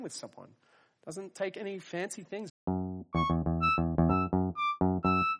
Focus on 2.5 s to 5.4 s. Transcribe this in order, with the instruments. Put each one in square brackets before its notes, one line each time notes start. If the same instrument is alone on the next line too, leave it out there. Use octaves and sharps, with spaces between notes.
[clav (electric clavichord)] F#2
[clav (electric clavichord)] E2 [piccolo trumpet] C#6
[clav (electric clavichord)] E2
E2
[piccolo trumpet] E6
[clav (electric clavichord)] E2
E2
[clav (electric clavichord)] F#2 [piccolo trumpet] E6
[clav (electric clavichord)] F#2
[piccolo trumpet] D6
[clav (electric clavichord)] F#2
[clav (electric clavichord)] F#2 [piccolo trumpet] E6